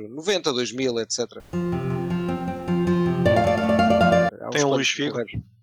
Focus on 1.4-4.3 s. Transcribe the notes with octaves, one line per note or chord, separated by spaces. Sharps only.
F3
C3
F3
F3
C4
C4
F3
F3
C3
A2 D5
F5
A3 D5
F5
A3
D5
A3 F5
D5
F3 F5
D5